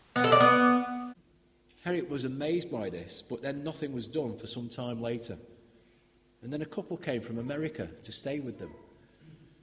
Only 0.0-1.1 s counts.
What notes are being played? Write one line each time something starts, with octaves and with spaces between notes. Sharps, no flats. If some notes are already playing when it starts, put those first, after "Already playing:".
B3
A4
D5
B3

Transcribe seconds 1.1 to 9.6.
Herrick was amazed by this, but then nothing was done for some time later. And then a couple came from America to stay with them.